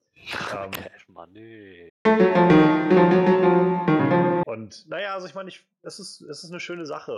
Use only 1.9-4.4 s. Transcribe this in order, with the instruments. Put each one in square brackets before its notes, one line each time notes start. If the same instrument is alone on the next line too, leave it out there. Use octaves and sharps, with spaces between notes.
[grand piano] A3
F#3
F3
D#3
F#3
F3
F#3
F#3
F3
D#3
C#3
F3
F3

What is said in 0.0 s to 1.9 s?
Ähm, Money.